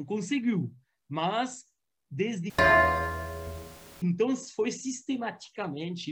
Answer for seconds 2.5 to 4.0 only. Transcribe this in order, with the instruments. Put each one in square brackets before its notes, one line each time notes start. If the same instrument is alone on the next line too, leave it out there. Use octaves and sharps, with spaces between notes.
[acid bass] E2 [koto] F4 [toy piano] G#4 C#5 E5